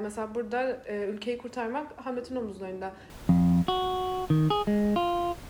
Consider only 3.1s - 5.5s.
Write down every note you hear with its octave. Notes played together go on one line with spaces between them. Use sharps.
F2
F#4
D#3
G#4
G#3
F4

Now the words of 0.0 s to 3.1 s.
Mesela burada e, ülkeyi kurtarmak Hamlet'in omuzlarında.